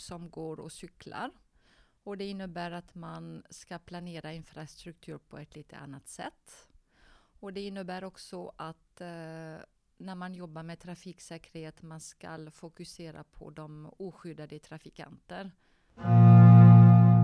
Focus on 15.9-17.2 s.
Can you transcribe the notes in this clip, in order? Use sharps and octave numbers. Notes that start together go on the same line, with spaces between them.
A#2 F3